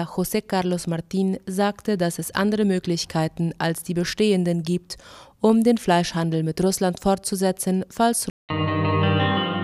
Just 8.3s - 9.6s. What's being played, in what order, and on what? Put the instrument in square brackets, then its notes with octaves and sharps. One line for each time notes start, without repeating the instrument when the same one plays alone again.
[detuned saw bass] G2 [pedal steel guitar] D#3
[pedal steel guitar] D#3
D#3
G3
C4
F3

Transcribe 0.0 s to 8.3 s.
José Carlos Martín, sagte, dass es andere Möglichkeiten als die bestehenden gibt, um den Fleischhandel mit Russland fortzusetzen, falls